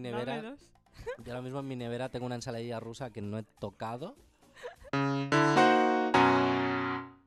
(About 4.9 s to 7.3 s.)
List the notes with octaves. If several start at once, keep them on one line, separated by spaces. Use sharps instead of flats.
C#3
D3 E4
A#3 D#4 F#4 C5 F#5
F#2 B2 C#4 F#4 G#5 A#5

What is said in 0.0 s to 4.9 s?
nevera, yo ahora mismo en mi nevera tengo una ensaladilla rusa que no he tocado.